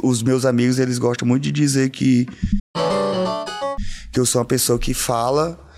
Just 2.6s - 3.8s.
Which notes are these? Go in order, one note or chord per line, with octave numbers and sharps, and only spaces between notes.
D3 E3 A3 B3 C#4 D4
G2 C#3 D4 C5 C6
A2 F#3
A3 D4
G#4 F#5 G#5
C#4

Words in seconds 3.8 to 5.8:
que eu sou uma pessoa que fala